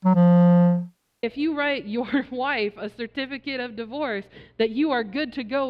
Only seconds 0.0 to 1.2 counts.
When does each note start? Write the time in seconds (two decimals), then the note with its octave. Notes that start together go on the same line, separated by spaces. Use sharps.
0.05 F#3
0.15 F3